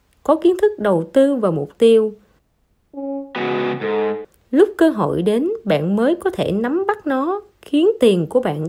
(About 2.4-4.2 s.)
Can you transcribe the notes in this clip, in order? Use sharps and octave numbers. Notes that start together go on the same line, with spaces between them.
C#4
C#3 G#3 B3 F#4
G#2 A4